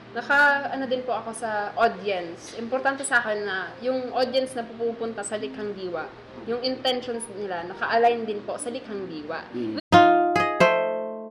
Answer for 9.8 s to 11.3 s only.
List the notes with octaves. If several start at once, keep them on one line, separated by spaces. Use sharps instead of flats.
D#4 F4
G#4 D#5
A3 C5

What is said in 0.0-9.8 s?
Naka, ano din po ako sa audience. Importante sa akin na yung audience na pupunta sa Likhang Diwa, yung intentions nila, naka-align din po sa Likhang Diwa, Mm.